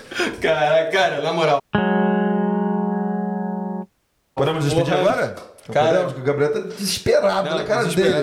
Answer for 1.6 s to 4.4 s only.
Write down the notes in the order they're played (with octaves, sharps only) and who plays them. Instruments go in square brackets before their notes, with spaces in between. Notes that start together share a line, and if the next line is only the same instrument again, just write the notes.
[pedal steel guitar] F#3 G#3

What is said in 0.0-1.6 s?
Cara, cara, na moral.